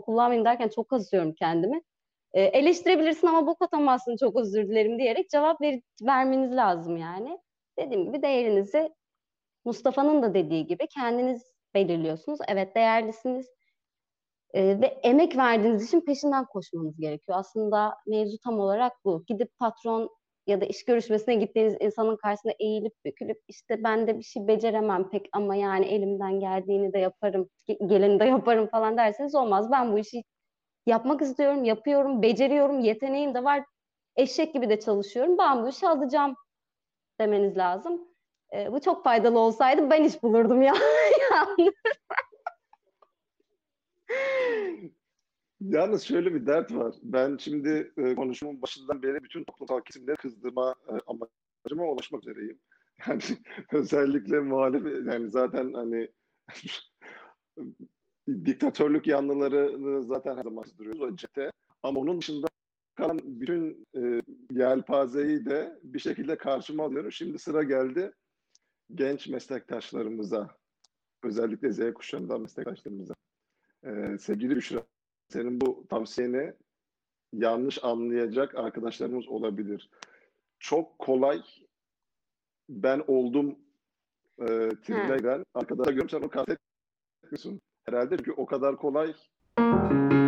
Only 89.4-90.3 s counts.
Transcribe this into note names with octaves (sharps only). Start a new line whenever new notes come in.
A#3
E1
C#3
C#3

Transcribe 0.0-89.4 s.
kullanmayayım derken çok kazıyorum kendimi. E, eleştirebilirsin ama bok atamazsın çok özür dilerim diyerek cevap ver, vermeniz lazım yani. Dediğim gibi değerinizi Mustafa'nın da dediği gibi kendiniz belirliyorsunuz. Evet değerlisiniz. E, ve emek verdiğiniz için peşinden koşmanız gerekiyor. Aslında mevzu tam olarak bu. Gidip patron ya da iş görüşmesine gittiğiniz insanın karşısında eğilip bükülüp işte ben de bir şey beceremem pek ama yani elimden geldiğini de yaparım, geleni de yaparım falan derseniz olmaz. Ben bu işi yapmak istiyorum, yapıyorum, beceriyorum, yeteneğim de var. Eşek gibi de çalışıyorum. Ben bu işi alacağım demeniz lazım. E, bu çok faydalı olsaydı ben iş bulurdum ya. Yalnız şöyle bir dert var. Ben şimdi e, konuşmamın başından beri bütün toplumsal kesimleri kızdırma e, amacıma ulaşmak üzereyim. Yani özellikle muhalif yani zaten hani diktatörlük yanlıları zaten her zaman duruyoruz o cepte. Ama onun dışında kalan bütün e, yelpazeyi de bir şekilde karşıma alıyorum. Şimdi sıra geldi genç meslektaşlarımıza, özellikle Z kuşağından meslektaşlarımıza. Ee, sevgili Büşra, senin bu tavsiyeni yanlış anlayacak arkadaşlarımız olabilir. Çok kolay ben oldum e, tribüne giren arkadaşlar görüyorum sen onu kastetmiyorsun. Herhalde çünkü o kadar kolay